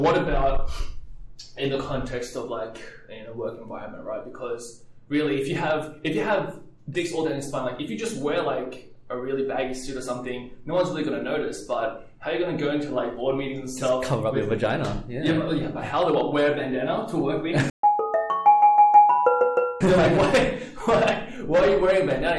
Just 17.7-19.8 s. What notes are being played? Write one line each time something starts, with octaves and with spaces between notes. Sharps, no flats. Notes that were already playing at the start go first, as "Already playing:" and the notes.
G#5
A4
E5
C#6
G#5
G#5
G#5
G#5
B5
B4
B4
B4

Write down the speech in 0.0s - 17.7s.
What about in the context of like in a work environment, right? Because really, if you have if you have dicks all down your spine, like if you just wear like a really baggy suit or something, no one's really going to notice. But how are you going to go into like board meetings and stuff? Cover up your vagina. Yeah. Yeah, but, yeah, but how do I wear a bandana to work meetings?